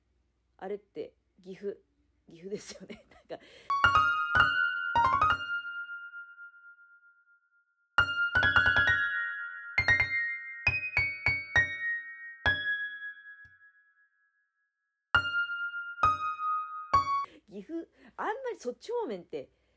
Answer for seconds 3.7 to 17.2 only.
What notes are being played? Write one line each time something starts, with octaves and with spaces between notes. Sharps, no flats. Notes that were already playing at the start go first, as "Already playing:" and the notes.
Already playing: C#6
F6
D#6
F#6
F6
A#5
C6
C#6
D#6
F6
F6
F#6
G#6
F6
F#6
G#6
A#6
C7
A#6
C7
D#7
C#7
C#7
A#6
G#6
F6
D#6
C#6